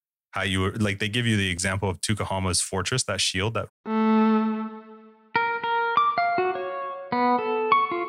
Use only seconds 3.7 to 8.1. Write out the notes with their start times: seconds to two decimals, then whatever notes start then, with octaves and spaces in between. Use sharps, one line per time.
3.88 A3
5.36 A#4
5.64 A#4
5.97 D6
6.18 F5
6.38 F#4
6.55 C#5
7.12 B3
7.39 A4
7.72 C#6
7.91 F4